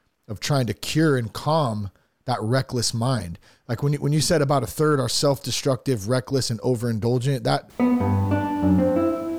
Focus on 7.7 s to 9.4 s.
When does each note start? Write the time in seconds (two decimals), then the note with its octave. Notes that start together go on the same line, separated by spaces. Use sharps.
7.80 B3
8.00 G2
8.31 D4
8.62 F#2
8.78 C4
8.96 E4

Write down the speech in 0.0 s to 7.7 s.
of trying to cure and calm that reckless mind. Like when you, when you said about a third are self-destructive, reckless, and overindulgent, that